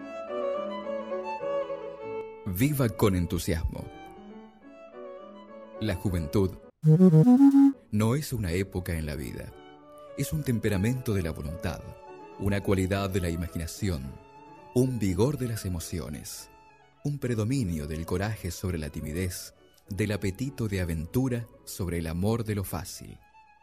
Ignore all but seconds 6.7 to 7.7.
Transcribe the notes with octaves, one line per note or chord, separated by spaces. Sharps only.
D#3
F#3
D#3
B3
C#4
C#4